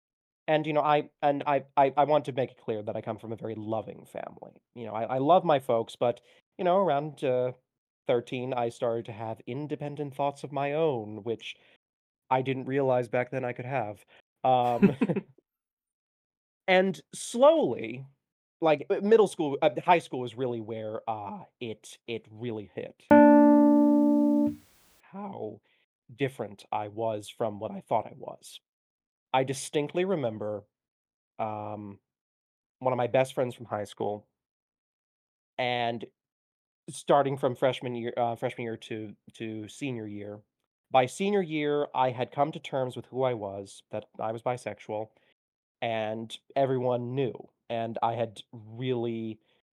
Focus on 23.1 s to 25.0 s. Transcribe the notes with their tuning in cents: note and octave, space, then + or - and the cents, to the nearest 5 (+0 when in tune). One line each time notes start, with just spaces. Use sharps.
A#3 -20 D4 -5